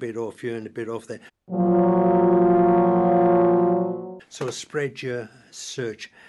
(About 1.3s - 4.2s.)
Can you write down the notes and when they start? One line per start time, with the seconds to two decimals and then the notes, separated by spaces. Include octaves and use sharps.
1.50 A#2 F3 F#3